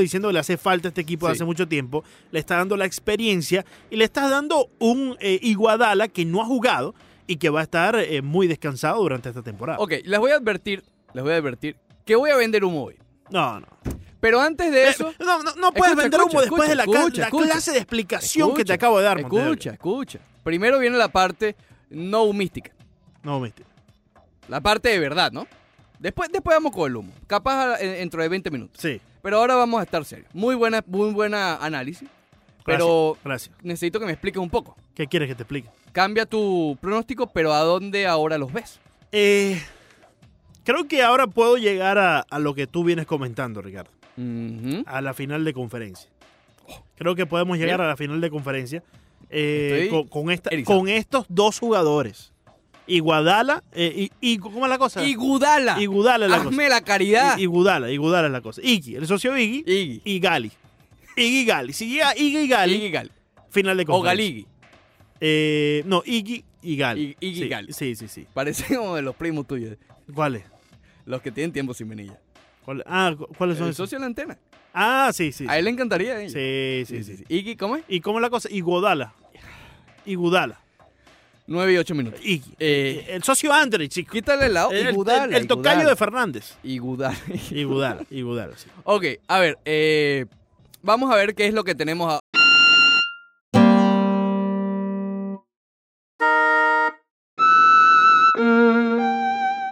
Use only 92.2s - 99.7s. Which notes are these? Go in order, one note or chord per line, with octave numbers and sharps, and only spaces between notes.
F6
G3 A#3 C4
D#4 A#4
E6 F#6
A#3 A#4
G5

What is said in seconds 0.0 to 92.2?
diciendo que le hace falta a este equipo de Sí. hace mucho tiempo, le está dando la experiencia y le estás dando un eh, Iguadala que no ha jugado y que va a estar eh, muy descansado durante esta temporada. Ok, les voy a advertir, les voy a advertir que voy a vender humo hoy. No, no. Pero antes de eso... Eh, no, no, no puedes Escucha, vender escucha, humo después de la, escucha, escucha, la escucha. clase de explicación que te acabo de dar. Escucha, escucha. Primero viene la parte no humística. No, viste. La parte de verdad, ¿no? Después, después vamos con el humo. Capaz dentro de 20 minutos. Sí. Pero ahora vamos a estar serios. Muy buena, muy buena análisis. Pero Gracias. necesito que me expliques un poco. ¿Qué quieres que te explique? Cambia tu pronóstico, pero ¿a dónde ahora los ves? Eh, creo que ahora puedo llegar a, a lo que tú vienes comentando, Ricardo. A la final de conferencia. Creo que podemos llegar Bien. a la final de conferencia eh, con, con esta- con estos dos jugadores. Iguadala eh, y, y ¿cómo es la cosa? Igudala. Iguodala es la Hazme la caridad. cosa. I- es la cosa. Iggy, el socio Iggy Iggy. y Gali. Iggy y Gali. Si llega Iggy y Gali, Iggy final de O conferencia. Galigi. Eh, no, Iggy y Gali. Iggy y sí, Gali. Sí, sí, sí. Parece como de los primos tuyos. ¿Cuál es? Los que tienen tiempo sin venilla. ¿Cuál- Ah, cu- ¿cuáles son El esos? socio de la antena. Ah, sí, sí. A él le encantaría. ¿eh? Sí, sí, sí. sí. ¿cómo es? ¿Y cómo es la cosa? Iguodala. Iguodala. 9 y 8 minutos. Iggy. Eh, el socio Andre, chico. Quítale el lado. El, el- Igudala. el tocayo de Fernández. Igudala. Iguodala, Iguodala, sí. ok, a ver. eh, vamos a ver qué es lo que tenemos